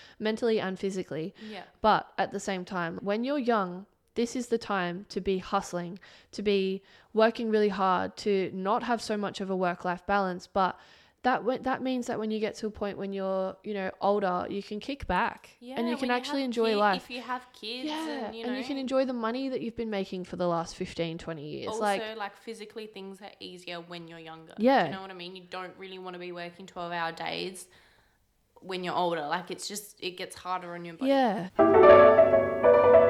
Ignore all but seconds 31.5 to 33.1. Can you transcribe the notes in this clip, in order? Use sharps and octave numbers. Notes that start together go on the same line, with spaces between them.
E4 G4
F#4 A4
D5
C#5 E5
E5
E5
C#5 E5
B4 D5
B4 D5
B4 D5
C#5 E5